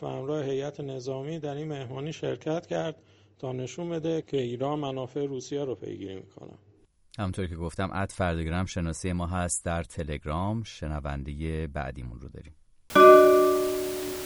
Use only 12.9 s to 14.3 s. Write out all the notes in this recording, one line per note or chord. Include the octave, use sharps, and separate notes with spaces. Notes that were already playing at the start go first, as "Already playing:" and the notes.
D4 F#4 D#5